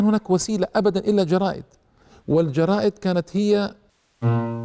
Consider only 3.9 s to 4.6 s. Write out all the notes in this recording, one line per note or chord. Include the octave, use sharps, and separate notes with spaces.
A#2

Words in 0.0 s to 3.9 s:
هناك وسيلة ابدا إلا جرائد والجرائد كانت هي